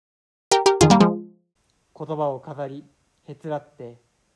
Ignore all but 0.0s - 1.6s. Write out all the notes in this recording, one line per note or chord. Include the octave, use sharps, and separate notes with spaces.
G4 A#4
G4 A#4
F2 D#3 F4 G#4
G3 A#3
F3 G#3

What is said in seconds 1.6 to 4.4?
言葉を飾りへつらって